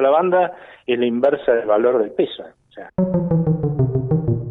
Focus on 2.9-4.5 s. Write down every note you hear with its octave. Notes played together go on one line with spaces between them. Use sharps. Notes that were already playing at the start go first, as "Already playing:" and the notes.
F#3
F3
E3
D#3
D3
C3
C3
D#3
A#2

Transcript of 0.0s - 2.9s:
la banda es la inversa del valor del peso. O sea,